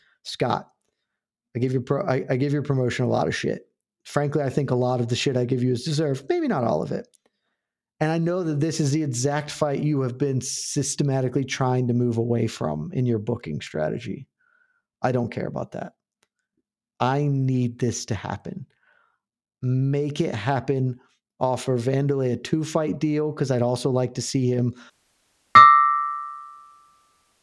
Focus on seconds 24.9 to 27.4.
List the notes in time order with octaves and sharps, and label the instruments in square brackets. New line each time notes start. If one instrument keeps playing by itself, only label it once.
[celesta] D6 E6 A#6 C7